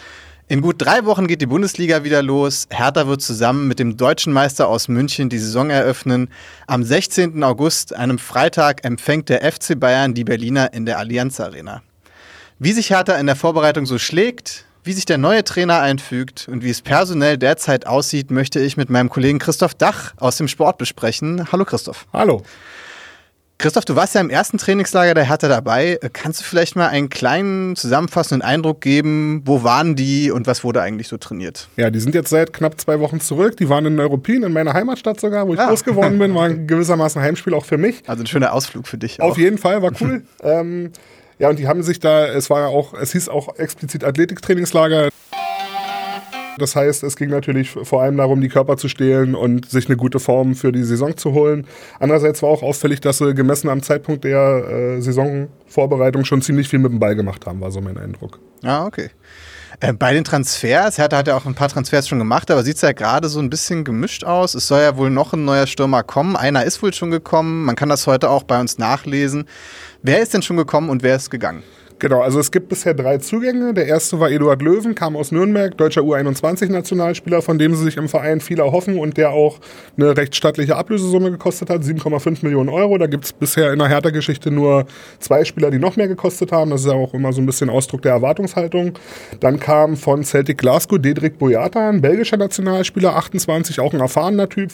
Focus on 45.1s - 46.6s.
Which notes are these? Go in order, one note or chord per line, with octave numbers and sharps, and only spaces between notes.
G3 F4 F#4 G5
G4
A#3 F#5
C4 F#4 D#5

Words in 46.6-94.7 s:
Das heißt, es ging natürlich vor allem darum, die Körper zu stehlen und sich eine gute Form für die Saison zu holen. Andererseits war auch auffällig, dass sie gemessen am Zeitpunkt der äh, Saisonvorbereitung schon ziemlich viel mit dem Ball gemacht haben, war so mein Eindruck. Ah, okay. Äh, bei den Transfers, Hertha hat ja auch ein paar Transfers schon gemacht, aber sieht es ja gerade so ein bisschen gemischt aus. Es soll ja wohl noch ein neuer Stürmer kommen. Einer ist wohl schon gekommen. Man kann das heute auch bei uns nachlesen. Wer ist denn schon gekommen und wer ist gegangen? Genau, also es gibt bisher drei Zugänge. Der erste war Eduard Löwen, kam aus Nürnberg, deutscher U21-Nationalspieler, von dem sie sich im Verein viel erhoffen und der auch eine recht stattliche Ablösesumme gekostet hat, 7,5 Millionen Euro. Da gibt es bisher in der Hertha-Geschichte nur zwei Spieler, die noch mehr gekostet haben. Das ist ja auch immer so ein bisschen Ausdruck der Erwartungshaltung. Dann kam von Celtic Glasgow Dedrick Boyata, ein belgischer Nationalspieler, 28, auch ein erfahrener Typ